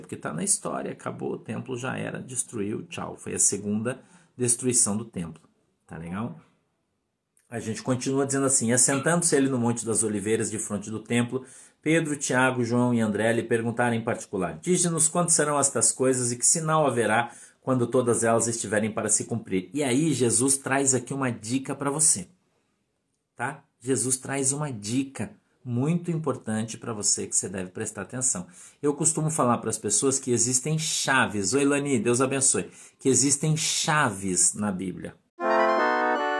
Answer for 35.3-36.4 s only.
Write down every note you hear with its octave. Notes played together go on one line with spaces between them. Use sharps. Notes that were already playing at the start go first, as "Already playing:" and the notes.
A3 C4 F4
A#5
B5
C6
B3 D#4 F#4 A4
D4 F#4 A4 F#6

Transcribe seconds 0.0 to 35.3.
Porque está na história, acabou, o templo já era, destruiu, tchau. Foi a segunda destruição do templo, tá legal? A gente continua dizendo assim: assentando-se ele no Monte das Oliveiras, de frente do templo, Pedro, Tiago, João e André lhe perguntaram em particular: Dize-nos quando serão estas coisas e que sinal haverá quando todas elas estiverem para se cumprir. E aí Jesus traz aqui uma dica para você. Tá? Jesus traz uma dica muito importante para você que você deve prestar atenção. Eu costumo falar para as pessoas que existem chaves. Oi, Lani, Deus abençoe. Que existem chaves na Bíblia